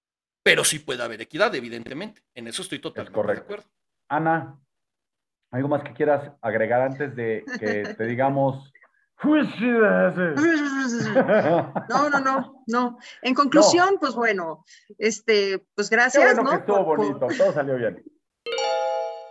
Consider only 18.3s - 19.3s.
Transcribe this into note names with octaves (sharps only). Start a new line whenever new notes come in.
A#4
C5
G#5
E5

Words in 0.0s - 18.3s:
Pero sí puede haber equidad, evidentemente. En eso estoy totalmente de correcto. acuerdo. Ana, ¿algo más que quieras agregar antes de que te digamos? No, no, no, no. En conclusión, pues bueno, este, pues gracias, bueno que ¿no? estuvo Por- por- bonito, todo salió bien.